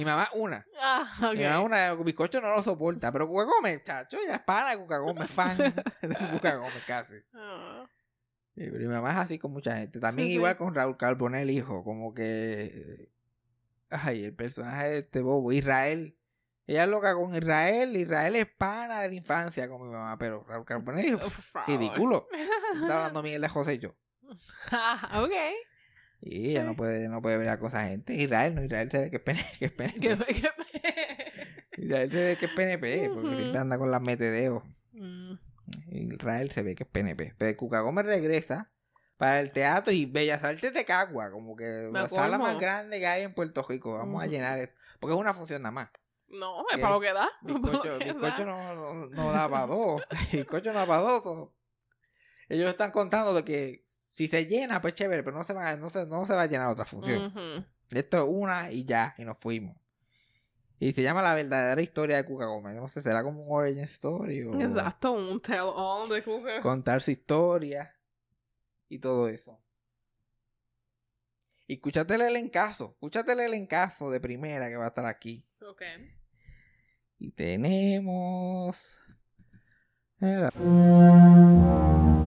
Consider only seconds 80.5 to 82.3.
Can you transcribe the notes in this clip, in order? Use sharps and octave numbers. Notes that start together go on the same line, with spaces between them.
F3
D#2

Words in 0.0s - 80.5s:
mamá, una. Ah, ok. Mi mamá, una, bizcocho no lo soporta. Pero Gómez, chacho, ya es Cuca Gómez, fan de Gómez casi. Ah. Sí, pero mi mamá es así con mucha gente. También Sí, sí. igual con Raúl Carbonell, hijo. Como que. Ay, el personaje de este bobo. Israel. Ella es loca con Israel. Israel es pana de la infancia con mi mamá. Pero Raúl Carbonell, favor. ridículo. Está hablando Miguel de José y yo. Ah, ok. Y ella no puede, no puede ver a cosas gente. Israel no, Israel se ve que es PNP. Que es PNP. ¿Qué- qué- Israel se ve que es PNP. Porque siempre anda con las metedeos. Mm. Israel se ve que es PNP. Pero Cuca Gómez regresa para el teatro y Bellas Artes de Cagua, como que Me la sala más grande que hay en Puerto Rico. Vamos a llenar esto. Porque es una función nada más. No, es para lo que da. Bizcocho, que bizcocho da. no, no, no da para dos. Bizcocho no da para dos. Ellos están contando de que si se llena, pues chévere, pero no se va, no se, no se va a llenar otra función. Esto es una y ya, y nos fuimos. Y se llama La verdadera historia de Cuca Gómez. No sé, será como un origin story o Exacto, un tell all de Cuca. contar su historia y todo eso. Y escúchate el encaso, escúchate el encaso de primera que va a estar aquí. Ok. Y tenemos. eh, La,